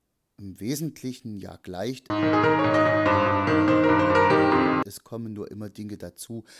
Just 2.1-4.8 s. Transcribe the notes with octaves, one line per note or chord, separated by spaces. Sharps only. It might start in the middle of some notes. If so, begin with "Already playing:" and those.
Already playing: G#2
D#3
G#4
D#3 A#4
C#5
G#2
D#5
G#2
G2 C5
G2
D#3
D#3 C5
A#4
G2
C5
G2
A#4
D#3 G4
F2